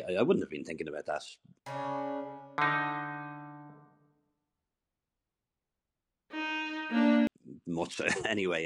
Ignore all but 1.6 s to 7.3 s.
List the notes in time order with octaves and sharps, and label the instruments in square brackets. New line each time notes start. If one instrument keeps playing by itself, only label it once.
[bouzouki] C#3 C#4 D4
[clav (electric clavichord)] D3 D#4
[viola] D#4
A#3 D4